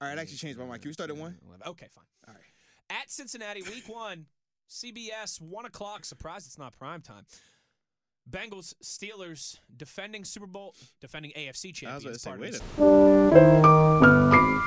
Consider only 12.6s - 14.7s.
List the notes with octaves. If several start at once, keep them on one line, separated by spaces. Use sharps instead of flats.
G3 D4
D#3 E4 C5
D6
G1 B3 F6
G#1 B5 D6 C7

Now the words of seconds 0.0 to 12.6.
All right, I actually changed my mind. Can we start at one? 11. Okay, fine. All right. At Cincinnati, week one, CBS, one o'clock. Surprised it's not prime time. Bengals, Steelers, defending Super Bowl, defending AFC I was champions, say, part wait of a